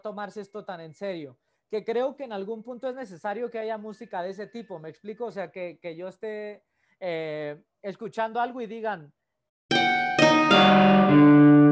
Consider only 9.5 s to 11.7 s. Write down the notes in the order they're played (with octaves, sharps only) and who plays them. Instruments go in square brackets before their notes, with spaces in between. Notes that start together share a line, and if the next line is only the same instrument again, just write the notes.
[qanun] F#5 G5
D#4 D#5
[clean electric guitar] G3 F#4 [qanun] F5
[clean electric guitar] D3